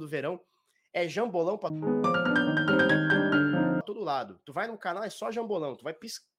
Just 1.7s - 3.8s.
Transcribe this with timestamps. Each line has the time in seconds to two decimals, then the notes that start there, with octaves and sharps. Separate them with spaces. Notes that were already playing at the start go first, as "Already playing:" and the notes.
Already playing: D#3
1.82 G#3 B3
2.04 F3 D6
2.14 F6
2.25 B3 D4 F6
2.36 G6
2.47 D#3
2.57 G6
2.68 G3 C4 D#4 F6
2.79 G6
2.89 D#3 G#6
3.10 G3 D4 G6
3.32 D3 F6
3.53 F3 C4 D#4